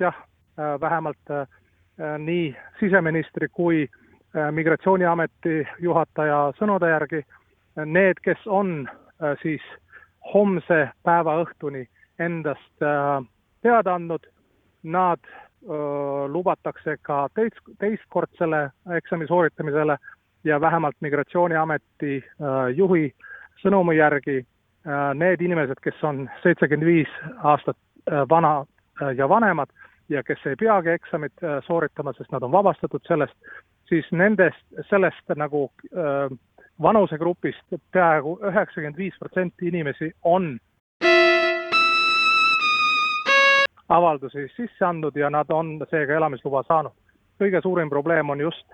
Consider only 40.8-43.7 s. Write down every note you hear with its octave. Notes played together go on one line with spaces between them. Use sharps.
F4 E5
E6
D#6
C#5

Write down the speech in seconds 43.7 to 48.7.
avaldusi sisse andnud ja nad on seega elamisluba saanud. kõige suurim probleem on just